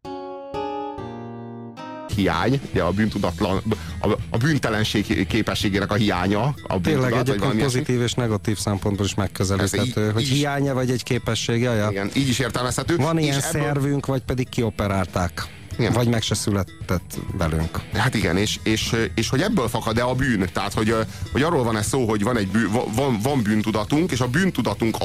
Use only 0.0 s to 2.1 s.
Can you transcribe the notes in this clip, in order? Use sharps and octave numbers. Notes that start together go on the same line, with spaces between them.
C#4 F#4
D4 G#4
A#2 G4
C4 D#4